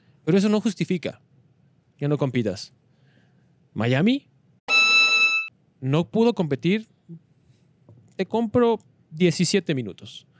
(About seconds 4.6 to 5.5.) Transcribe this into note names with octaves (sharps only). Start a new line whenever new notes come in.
E6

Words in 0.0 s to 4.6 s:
Pero eso no justifica que no compitas. Miami